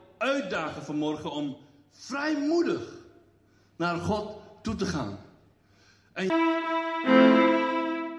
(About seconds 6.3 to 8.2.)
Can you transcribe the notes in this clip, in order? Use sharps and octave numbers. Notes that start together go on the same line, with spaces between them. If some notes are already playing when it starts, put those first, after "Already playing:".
Already playing: E4
E4
F3 A3 C4 E4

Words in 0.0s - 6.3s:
uitdagen vanmorgen om vrijmoedig naar God toe te gaan. En